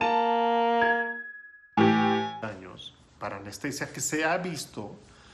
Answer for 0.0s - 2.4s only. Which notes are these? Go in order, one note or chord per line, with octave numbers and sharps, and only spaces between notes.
A#3 A5
G#6
A2 E3 G4 G#5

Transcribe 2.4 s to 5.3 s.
años para anestesia, que se ha visto